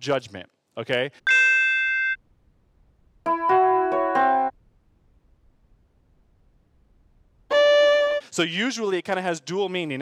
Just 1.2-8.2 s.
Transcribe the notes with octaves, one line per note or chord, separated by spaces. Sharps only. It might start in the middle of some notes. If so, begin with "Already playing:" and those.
G6 C7 E7
E4
F#4
C#5
C4
D5